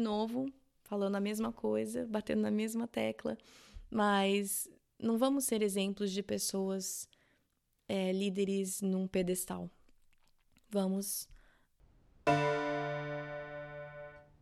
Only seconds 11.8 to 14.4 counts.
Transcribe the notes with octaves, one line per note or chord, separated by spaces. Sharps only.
D3 F5 B5 E7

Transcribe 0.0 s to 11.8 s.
novo, falando a mesma coisa, batendo na mesma tecla, mas não vamos ser exemplos de pessoas é, líderes num pedestal. Vamos